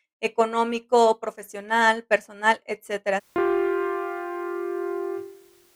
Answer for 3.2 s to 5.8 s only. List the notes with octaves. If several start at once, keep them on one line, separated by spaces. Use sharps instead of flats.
F4 G4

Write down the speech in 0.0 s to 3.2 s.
económico, profesional, personal, etcétera.